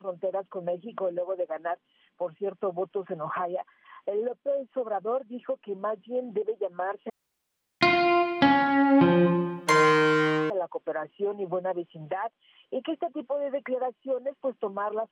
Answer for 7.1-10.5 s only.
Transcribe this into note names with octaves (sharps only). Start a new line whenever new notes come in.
F4
C#4
F3
D#3 C6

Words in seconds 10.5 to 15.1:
a la cooperación y buena vecindad y que este tipo de declaraciones pues tomarlas